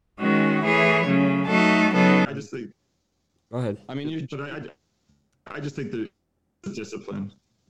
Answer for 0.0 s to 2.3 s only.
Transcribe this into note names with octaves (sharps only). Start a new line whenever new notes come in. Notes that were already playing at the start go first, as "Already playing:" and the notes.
D#3 G#3 C#4 F#4
E3 A3 E4 G#4 C#5
C#3 F#3 A3 C#4
F#3 A3 D#4 F#4 A4
C#3 F#3 B3 D#4 A4